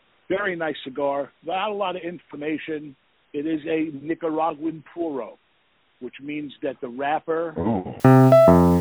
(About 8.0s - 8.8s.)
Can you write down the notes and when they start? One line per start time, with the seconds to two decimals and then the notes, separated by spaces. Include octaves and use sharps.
8.04 C3
8.32 E5
8.47 F2